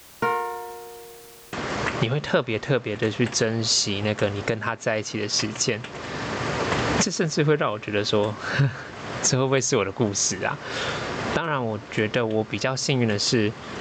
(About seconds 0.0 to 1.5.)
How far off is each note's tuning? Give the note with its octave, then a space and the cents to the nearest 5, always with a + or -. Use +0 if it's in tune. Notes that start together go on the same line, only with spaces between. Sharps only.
F4 +45 A#4 +0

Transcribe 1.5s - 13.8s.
你会特别特别的去珍惜那个你跟他在一起的时间。这甚至会让我觉得说。这会不会是我的故事啊？当然，我觉得我比较幸运的是，